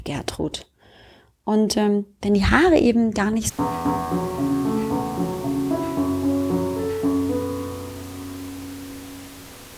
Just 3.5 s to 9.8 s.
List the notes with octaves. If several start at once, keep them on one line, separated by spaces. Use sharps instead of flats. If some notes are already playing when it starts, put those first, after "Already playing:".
E2
E2
F#3
C#3
A3
E2
F#3
C#3
E4
F#2
C#4
F#3
A4
F#2
B3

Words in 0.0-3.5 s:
Gertrud. Und ähm, wenn die Haare eben gar nicht